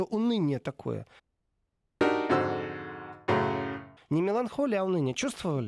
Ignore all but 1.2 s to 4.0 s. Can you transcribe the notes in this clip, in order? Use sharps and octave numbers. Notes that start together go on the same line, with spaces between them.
D4 D#4 F#4 G4 A#4
F2 G#2 D3 F#4 C5 E6
F#2 A2 C#3 F#3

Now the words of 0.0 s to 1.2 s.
уныние такое.